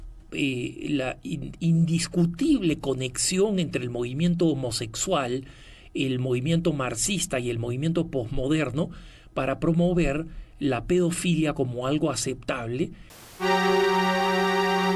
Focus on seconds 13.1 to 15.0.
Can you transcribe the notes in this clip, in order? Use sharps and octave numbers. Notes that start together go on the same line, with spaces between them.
F#3 G4 A#5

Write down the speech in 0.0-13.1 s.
eh, la indiscutible conexión entre el movimiento homosexual, el movimiento marxista y el movimiento posmoderno para promover la pedofilia como algo aceptable